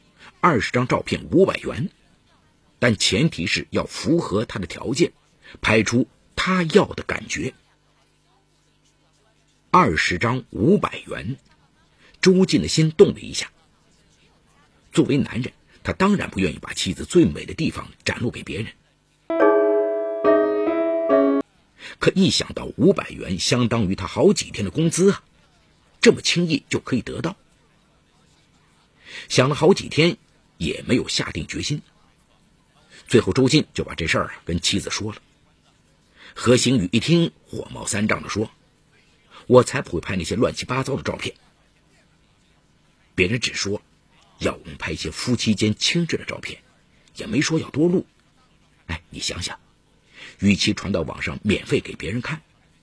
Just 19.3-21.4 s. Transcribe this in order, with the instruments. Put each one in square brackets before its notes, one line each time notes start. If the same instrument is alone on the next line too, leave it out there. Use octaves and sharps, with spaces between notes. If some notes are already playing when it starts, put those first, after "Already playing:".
Already playing: [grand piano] E4
[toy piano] D#4 G#4 C#5
[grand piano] D#4 [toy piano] G#4 C#5 E5
[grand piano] E4
[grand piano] C#4 [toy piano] G#4 C#5 E5